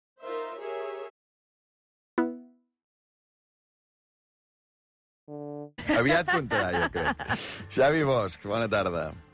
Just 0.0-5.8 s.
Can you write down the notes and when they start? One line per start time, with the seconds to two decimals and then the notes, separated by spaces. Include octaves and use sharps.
0.22 D#4 F4 A#4 C5 E5
0.58 G4 G#4 A#4 C#5 E5
2.18 B3 E4
5.28 D3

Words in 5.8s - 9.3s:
aviat comptarà, jo crec. Xavi Bosch, bona tarda.